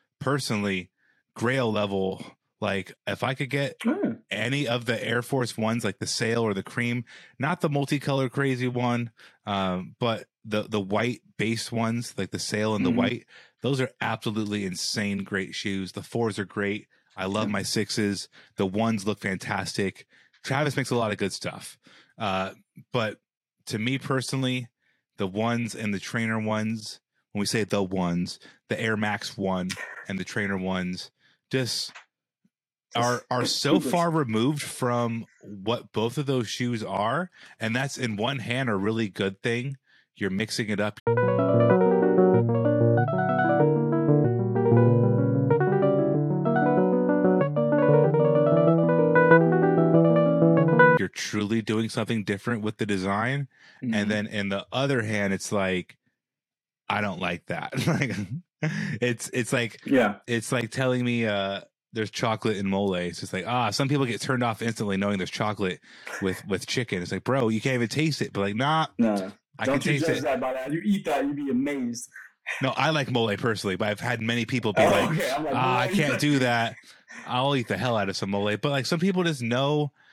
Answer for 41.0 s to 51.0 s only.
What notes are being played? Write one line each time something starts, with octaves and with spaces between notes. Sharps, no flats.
A#2 A#4
B4
F#3
C#5
C#4 E5
D5
A#2
D5
F#3 B4
A#4
B3
G4
D4 F#4
F#3
A#2 A#4
A#3
C#5
D4 D5
A#2
D3 F#5
E5
F#3
F#5
B3 E5
F#5
E4 D5
D3 A#4
A#3
E4
D3
A#2 F#4
G3
A#3 G4
A#4
A#2 B4
C#3
G3
C#4
C#3
D3 A#4
F#4
G3
G4
C#4 D5
E4
D3
F#3
A#3 E5
F#5
D4 B4
F#3
B3
D4
F#3
D3 C#5
A#3 D5
D4
C#5
B4
D3
A#4
E3 G4
A#4
B3 D5
C#5
D4 D5
E5
E3 D5
E3 E5
D5
B3
B4
D4 A#4
E3 B4
E3 B4
G4
B3
F#4
D4 G4
E3 E5
E3 D5
D5
A#3
D5
C#4
E3
D3 C#5
B4
A#3
B4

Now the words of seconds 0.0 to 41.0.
personally grail level like if i could get Yeah. any of the air force ones like the sail or the cream not the multicolor crazy one um but the the white base ones like the sail and the Mhm. white those are absolutely insane great shoes. The fours are great. I love my sixes. The ones look fantastic. Travis makes a lot of good stuff. Uh but to me personally the ones and the trainer ones when we say the ones the air max one and the trainer ones just are are so far removed from what both of those shoes are and that's in one hand a really good thing. You're mixing it up.